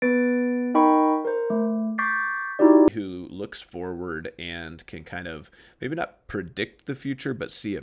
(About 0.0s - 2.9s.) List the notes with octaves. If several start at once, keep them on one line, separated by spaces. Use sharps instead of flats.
B3 B4 A6 D7
D#4 A#4 D#5 G5 B5 C#6
A#4 C5
A3
C#6 D6 G6 A6 B6 C7
D#4 E4 F#4 G4 D5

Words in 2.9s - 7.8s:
who looks forward and can kind of maybe not predict the future but see a